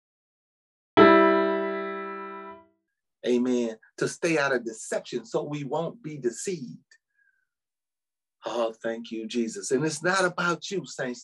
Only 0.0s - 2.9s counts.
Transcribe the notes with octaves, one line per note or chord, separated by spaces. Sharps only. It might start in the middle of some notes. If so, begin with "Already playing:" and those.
G3 E4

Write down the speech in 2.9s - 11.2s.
Amen. To stay out of deception so we won't be deceived. Oh, thank you, Jesus. And it's not about you, saints.